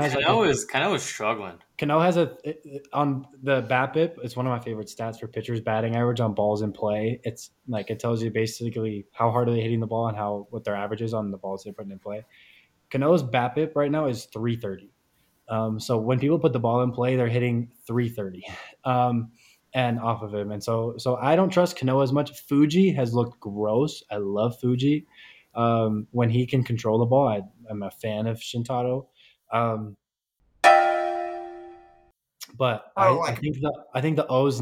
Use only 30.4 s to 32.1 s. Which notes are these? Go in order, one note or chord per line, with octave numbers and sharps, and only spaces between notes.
F4 D#5 E5 G5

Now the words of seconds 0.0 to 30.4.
has like Cano a- is Cano is struggling. Cano has a on the BABIP. It's one of my favorite stats for pitchers batting average on balls in play. It's like it tells you basically how hard are they hitting the ball and how what their average is on the balls they're putting in play. Cano's BABIP right now is 330. Um, so when people put the ball in play, they're hitting 330 um, and off of him. And so so I don't trust Cano as much. Fuji has looked gross. I love Fuji. Um, when he can control the ball, I, I'm a fan of Shintaro. Um,